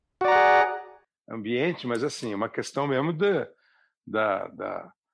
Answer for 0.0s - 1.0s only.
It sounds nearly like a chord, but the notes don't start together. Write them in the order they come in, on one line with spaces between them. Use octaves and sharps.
F#4 D5 A#5 F#5 G#4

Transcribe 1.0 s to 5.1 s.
ambiente, mas assim, é uma questão mesmo da, da, da,